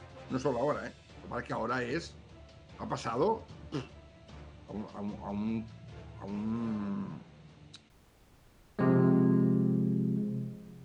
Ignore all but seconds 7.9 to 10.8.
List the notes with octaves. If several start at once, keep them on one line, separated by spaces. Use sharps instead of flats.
C3 F3 G#3